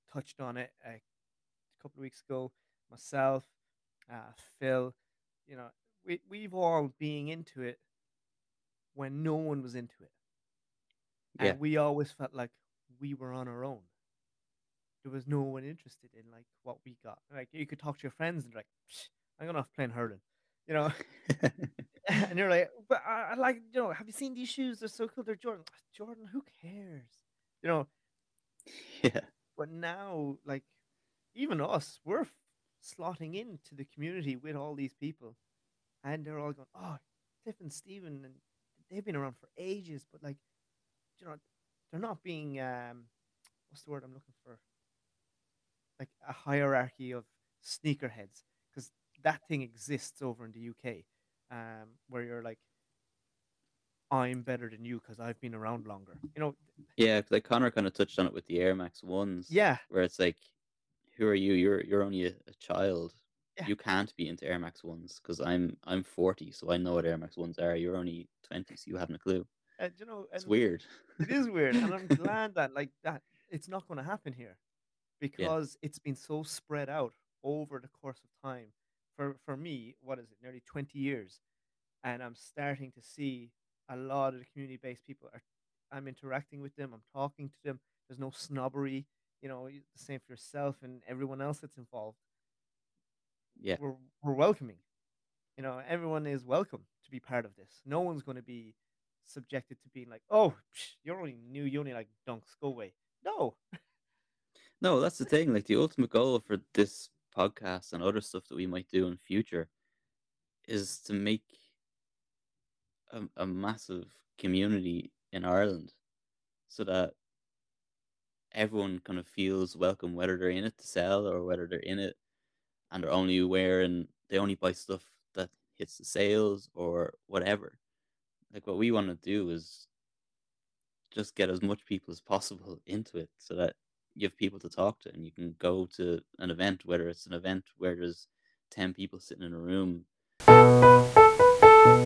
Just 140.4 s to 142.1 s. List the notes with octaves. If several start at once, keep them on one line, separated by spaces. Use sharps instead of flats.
B2 A4
B4
A4
B4
A4
B2